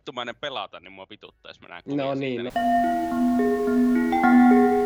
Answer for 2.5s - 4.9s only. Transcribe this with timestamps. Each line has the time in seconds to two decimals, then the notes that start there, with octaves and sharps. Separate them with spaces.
2.55 B3 F5
2.84 E4
3.12 B3
3.39 G#4
3.67 B3
3.96 E4
4.12 G5
4.23 B3 F#5
4.51 G#4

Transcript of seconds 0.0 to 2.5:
vittumainen pelata, niin mua vituttaa, jos mä näen no, niin, siitä, no.